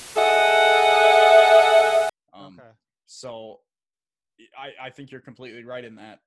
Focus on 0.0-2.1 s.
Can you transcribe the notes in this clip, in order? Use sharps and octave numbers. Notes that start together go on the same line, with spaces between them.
G#4 A4 D#5 E5 F#5